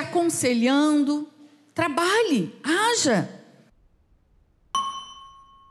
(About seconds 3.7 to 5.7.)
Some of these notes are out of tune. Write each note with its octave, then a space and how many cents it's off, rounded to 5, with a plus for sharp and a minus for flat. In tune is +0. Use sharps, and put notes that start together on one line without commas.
C#6 -30